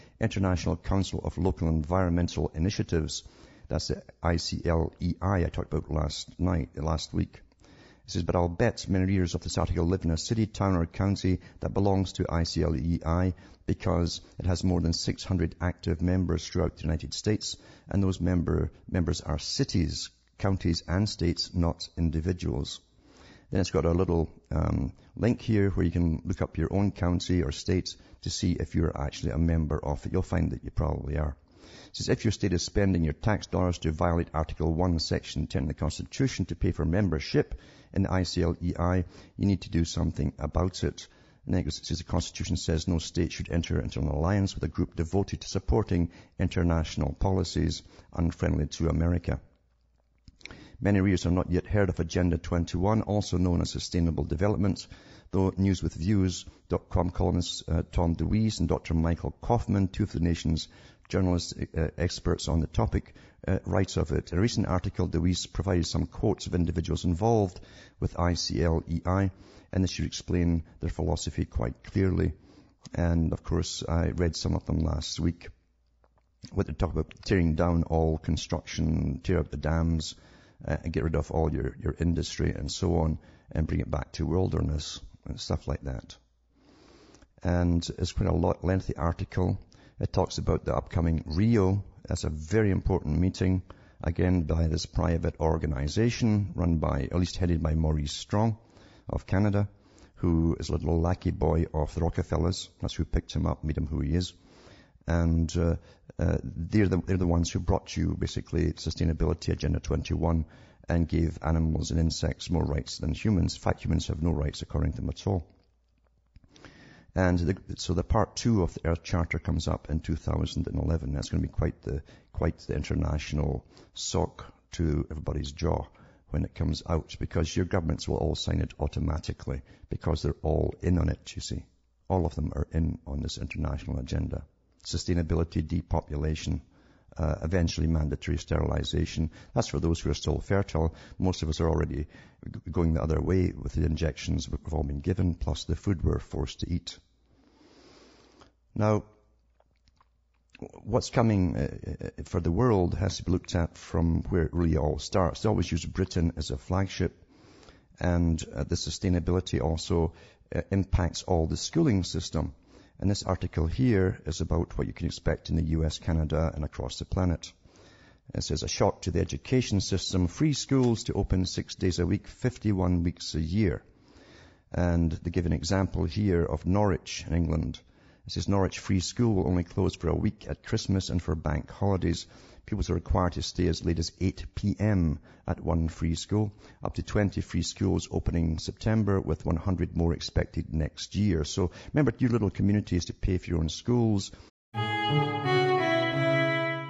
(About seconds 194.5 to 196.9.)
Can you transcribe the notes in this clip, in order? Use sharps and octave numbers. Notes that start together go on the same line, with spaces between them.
A2 G#4
D3
C#3 F#4
B2 E4
C#3 E4